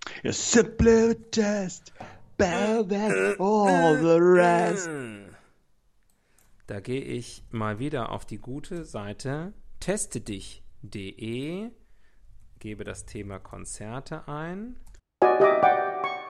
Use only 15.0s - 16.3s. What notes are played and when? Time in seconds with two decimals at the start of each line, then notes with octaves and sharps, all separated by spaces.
15.22 F#4 D5 D#5 G#5
15.40 G4 D#5 E5 D6
15.63 D5 F#5 G5 D6
16.04 C#6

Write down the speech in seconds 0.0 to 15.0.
A simple test. Better than all the rest. Da gehe ich mal wieder auf die gute Seite testedich.de, gebe das Thema Konzerte ein,